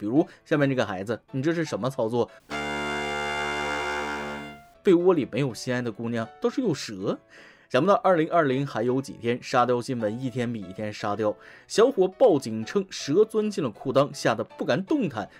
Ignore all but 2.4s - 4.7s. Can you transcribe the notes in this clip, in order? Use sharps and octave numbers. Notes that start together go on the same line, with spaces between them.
D2 F5